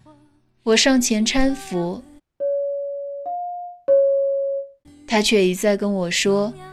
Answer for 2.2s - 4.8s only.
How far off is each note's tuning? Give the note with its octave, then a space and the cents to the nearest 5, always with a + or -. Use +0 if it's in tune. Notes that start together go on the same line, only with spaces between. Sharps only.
C#5 +30
F5 +25
C#5 -10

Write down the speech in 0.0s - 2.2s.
我上前搀扶，